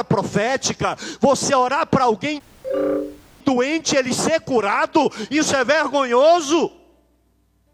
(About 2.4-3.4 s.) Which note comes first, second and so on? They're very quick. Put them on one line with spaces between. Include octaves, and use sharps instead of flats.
C5 C#5 G4 D4 A4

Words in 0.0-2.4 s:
profética, você orar para alguém